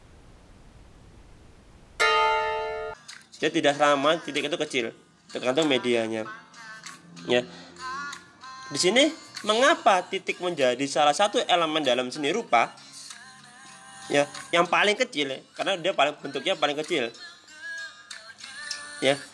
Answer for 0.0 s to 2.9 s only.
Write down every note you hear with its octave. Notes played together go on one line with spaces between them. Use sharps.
A4 D#5 F5